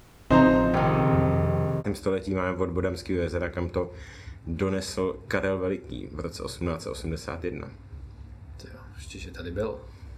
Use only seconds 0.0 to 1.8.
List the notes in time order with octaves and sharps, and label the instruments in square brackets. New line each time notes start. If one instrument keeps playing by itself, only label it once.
[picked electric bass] A1 C#3 F3 [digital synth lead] C4 [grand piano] D#4 C5 A#5
[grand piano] E1 [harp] C3 D#3
[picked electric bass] F2